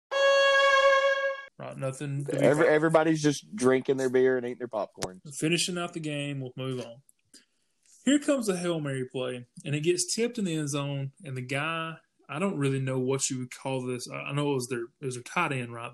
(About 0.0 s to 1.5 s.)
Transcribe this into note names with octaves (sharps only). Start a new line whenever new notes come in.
C#5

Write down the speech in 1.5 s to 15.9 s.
Right, nothing. every, everybody's just drinking their beer and eating their popcorn. finishing out the game. We'll move on. Here comes the Hail Mary play, and it gets tipped in the end zone, and the guy, I don't really know what you would call this. I I know it was their it was their tight end, right?